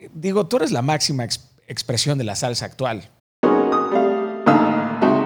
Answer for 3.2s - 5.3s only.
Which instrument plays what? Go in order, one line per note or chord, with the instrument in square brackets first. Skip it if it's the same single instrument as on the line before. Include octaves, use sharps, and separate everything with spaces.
[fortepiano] F#3 G#3 A#3 B3 C#4 D#4
D#6
G3 A3 F5
A1 D#2 D3 D#4 F5 E6
C#2 D#4 F#4 E5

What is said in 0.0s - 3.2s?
digo, tú eres la máxima expresión de la salsa actual.